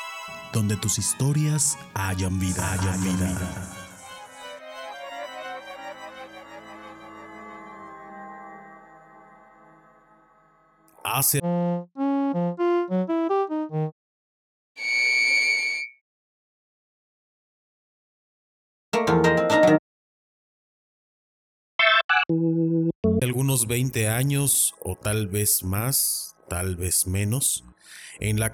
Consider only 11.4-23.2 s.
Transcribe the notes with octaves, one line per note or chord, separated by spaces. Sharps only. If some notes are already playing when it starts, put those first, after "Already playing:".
F3
C#4
F3
F4
F#3
E4
G4
D#4
D#3
C#7 D7
A3 A#3
E2 F3 F4
A#4 C5 D#5 F5
C4
D4 D#4 D#5 F5 A#5
D#3 F#3
E5 C6 C#6 E6 G6 A6
F#5 G#5 D6 E6 F#6
E3
F#2 A3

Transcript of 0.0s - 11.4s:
donde tus historias hayan vida, hayan vida. Hace